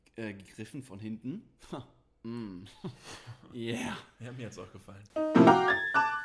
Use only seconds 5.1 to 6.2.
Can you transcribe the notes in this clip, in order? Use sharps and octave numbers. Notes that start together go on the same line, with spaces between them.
D#4
A2 C3 F3 A#3 C#4 E4
F#4 F5 G5 A#5 D6
G#6 A6
A5 D6 F#6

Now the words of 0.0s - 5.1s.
gegriffen von hinten. Mm. Yeah. Ja, mir hat es auch gefallen.